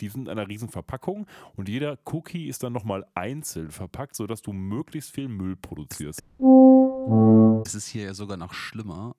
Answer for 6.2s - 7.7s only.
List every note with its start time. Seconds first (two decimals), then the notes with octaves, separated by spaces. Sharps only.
6.41 C4
7.08 A2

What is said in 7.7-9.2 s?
Es ist hier ja sogar noch schlimmer.